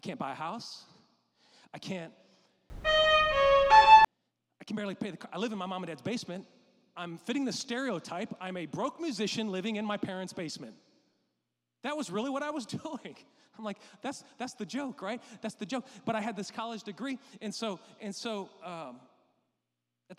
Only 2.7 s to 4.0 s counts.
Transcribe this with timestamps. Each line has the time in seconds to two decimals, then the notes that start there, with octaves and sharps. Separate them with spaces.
2.86 D#5
3.32 C#5
3.70 A5